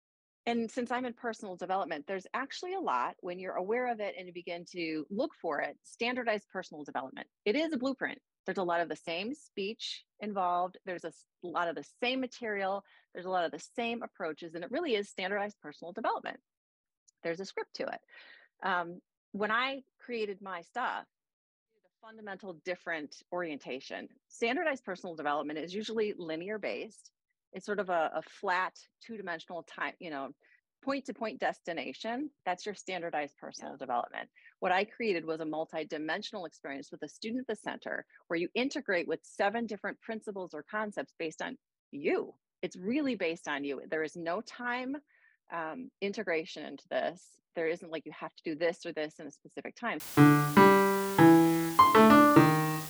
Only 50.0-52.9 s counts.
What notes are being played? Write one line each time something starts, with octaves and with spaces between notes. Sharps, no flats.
D3
G3
E3
C6
A3
D4
D#3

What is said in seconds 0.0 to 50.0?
and since I'm in personal development, there's actually a lot when you're aware of it and you begin to look for it, standardized personal development. It is a blueprint. There's a lot of the same speech involved. There's a lot of the same material. There's a lot of the same approaches, and it really is standardized personal development. There's a script to it. Um, when I created my stuff, a fundamental different orientation. Standardized personal development is usually linear based. It's sort of a, a flat two dimensional time, you know, point to point destination, that's your standardized personal yeah. development. What I created was a multi-dimensional experience with a student at the center where you integrate with seven different principles or concepts based on you. It's really based on you. There is no time um, integration into this. There isn't like you have to do this or this in a specific time.